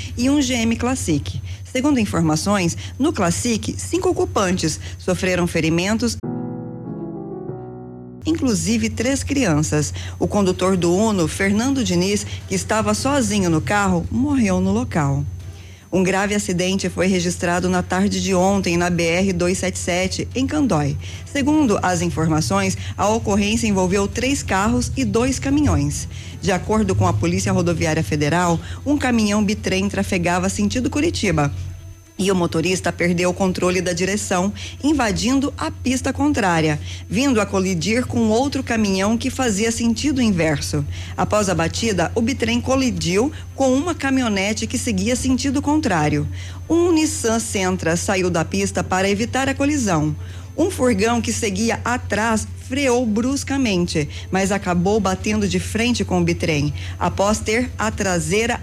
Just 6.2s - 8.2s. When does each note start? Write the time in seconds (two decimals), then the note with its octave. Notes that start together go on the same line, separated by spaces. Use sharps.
6.23 B1 A2 E3 B3
6.85 C#2 C#3 E3 C#4
7.00 E4
7.15 G4
7.30 F#4
7.46 B1 B2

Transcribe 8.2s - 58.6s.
inclusive três crianças. O condutor do Uno, Fernando Diniz, que estava sozinho no carro, morreu no local. Um grave acidente foi registrado na tarde de ontem na BR 277 em Candói. Segundo as informações, a ocorrência envolveu três carros e dois caminhões. De acordo com a Polícia Rodoviária Federal, um caminhão bitrem trafegava sentido Curitiba e o motorista perdeu o controle da direção, invadindo a pista contrária, vindo a colidir com outro caminhão que fazia sentido inverso. Após a batida, o bitrem colidiu com uma caminhonete que seguia sentido contrário. Um Nissan Sentra saiu da pista para evitar a colisão. Um furgão que seguia atrás freou bruscamente, mas acabou batendo de frente com o bitrem, após ter a traseira